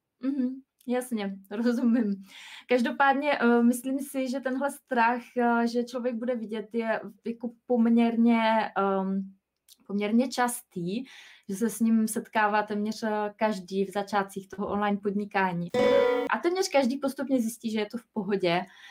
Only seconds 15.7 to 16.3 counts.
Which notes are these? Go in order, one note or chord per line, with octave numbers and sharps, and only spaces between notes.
B3 C#4 A#4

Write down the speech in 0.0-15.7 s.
Mm-hmm. Jasně, rozumím. Každopádně uh, myslím si, že tenhle strach, uh, že člověk bude vidět, je jako poměrně um, poměrně častý, že se s ním setkává téměř eh, každý v začátcích toho online podnikání.